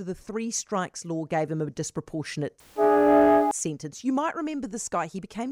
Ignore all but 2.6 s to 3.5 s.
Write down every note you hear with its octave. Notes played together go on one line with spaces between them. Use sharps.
D4 G#4 E5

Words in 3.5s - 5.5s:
sentence. You might remember this guy. He became